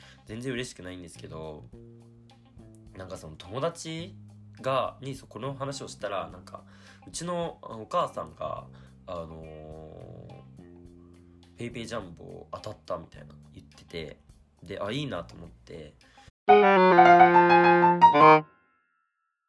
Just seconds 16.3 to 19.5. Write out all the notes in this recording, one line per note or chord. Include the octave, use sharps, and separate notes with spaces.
G#3 F#5
G3
F#3
F3
F#5
F5
F#5
A5
G#5
G#5
A5
A#5
D3
D#3 C6